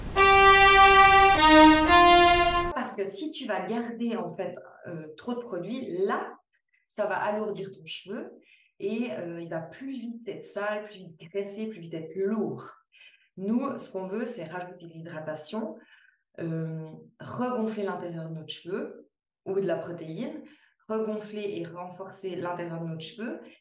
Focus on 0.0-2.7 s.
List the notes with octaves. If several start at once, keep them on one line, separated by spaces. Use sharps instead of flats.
G4
D#4
F4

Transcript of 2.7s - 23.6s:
Parce que si tu vas garder en fait euh, trop de produits, là, ça va alourdir ton cheveu et euh, il va plus vite être sale, plus vite graisser, plus vite être lourd. Nous, ce qu'on veut, c'est rajouter de l'hydratation, euh, regonfler l'intérieur de notre cheveux ou de la protéine, regonfler et renforcer l'intérieur de notre cheveux,